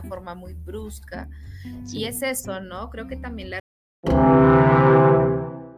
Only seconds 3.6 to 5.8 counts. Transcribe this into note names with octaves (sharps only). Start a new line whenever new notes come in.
D2 C3 E3 A#3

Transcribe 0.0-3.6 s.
forma muy brusca. Y es eso, ¿no? Creo que también la